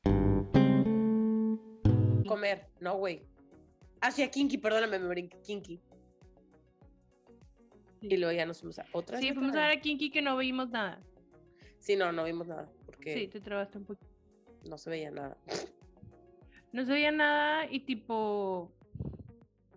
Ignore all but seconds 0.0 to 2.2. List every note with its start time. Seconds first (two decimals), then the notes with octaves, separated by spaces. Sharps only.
0.06 G#1 G2
0.54 C#3 G3 G#3 C4
0.85 A3
1.85 G#2 B2